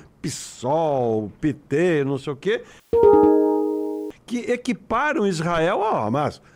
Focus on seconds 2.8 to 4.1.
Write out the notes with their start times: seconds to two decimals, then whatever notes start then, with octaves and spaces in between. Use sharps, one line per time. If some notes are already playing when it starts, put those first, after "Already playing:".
2.93 A#4
3.03 G#4
3.13 D#4
3.23 D#4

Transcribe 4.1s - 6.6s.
que equiparam Israel ao Hamas.